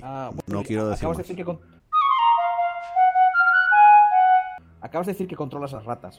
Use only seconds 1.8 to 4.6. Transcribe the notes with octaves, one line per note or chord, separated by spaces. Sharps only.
D#6
C#6
C6
A#5
F5
F5
F#5
F#5
F6
F6
F#6
G#5
F#5